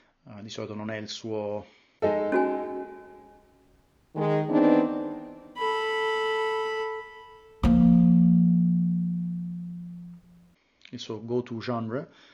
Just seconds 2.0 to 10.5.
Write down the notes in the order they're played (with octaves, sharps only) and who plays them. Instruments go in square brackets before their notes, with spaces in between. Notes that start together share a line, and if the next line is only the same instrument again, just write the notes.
[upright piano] G#3 D#4 A4
[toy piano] C#4 F#4 G#5
[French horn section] D#3 G#3
E3 B3 C4 D4 D#4
[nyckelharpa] A4 B5
[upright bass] F3 A#3